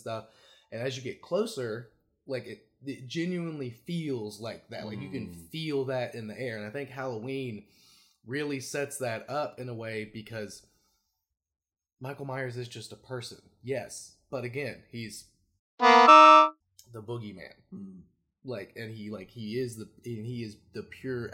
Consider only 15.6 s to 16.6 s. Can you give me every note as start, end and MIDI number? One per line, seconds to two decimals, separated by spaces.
15.82 16.05 58
15.82 16.05 59
16.08 16.42 63
16.08 16.42 86
16.08 16.42 88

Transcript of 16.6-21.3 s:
the boogeyman. Mm, like and he like he is the and he is the pure